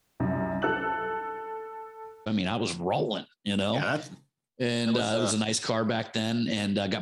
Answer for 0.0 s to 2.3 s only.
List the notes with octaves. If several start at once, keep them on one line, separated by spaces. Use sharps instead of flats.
C2 F#2
A4 E6 F#6 F#7